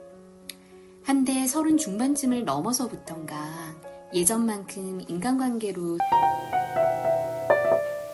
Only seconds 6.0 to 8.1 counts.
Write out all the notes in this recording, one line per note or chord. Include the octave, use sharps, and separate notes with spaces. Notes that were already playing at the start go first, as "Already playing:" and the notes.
Already playing: G5
A#5
G5
F#5
E5
F#5
E5
D5
E5
D5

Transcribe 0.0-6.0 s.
한데 서른 중반쯤을 넘어서부턴가 예전만큼 인간관계로